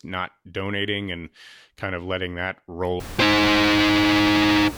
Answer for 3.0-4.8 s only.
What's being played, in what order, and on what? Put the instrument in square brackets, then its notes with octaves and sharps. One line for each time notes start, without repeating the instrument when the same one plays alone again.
[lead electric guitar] D#4 C5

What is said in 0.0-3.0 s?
not donating and kind of letting that roll